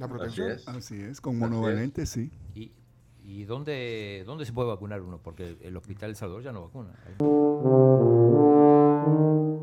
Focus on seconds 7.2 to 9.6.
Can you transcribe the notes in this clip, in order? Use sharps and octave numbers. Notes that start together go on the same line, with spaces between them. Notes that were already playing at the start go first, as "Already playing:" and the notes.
Already playing: D3
C3
A#2
D3
D#3